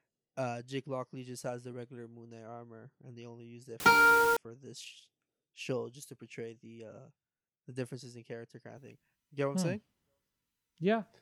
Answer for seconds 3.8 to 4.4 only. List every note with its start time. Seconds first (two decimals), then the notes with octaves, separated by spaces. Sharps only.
3.86 A#4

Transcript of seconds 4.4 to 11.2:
for this sh- show just to portray the uh the differences in character kind of thing. You get what I'm Hmm. saying? yeah,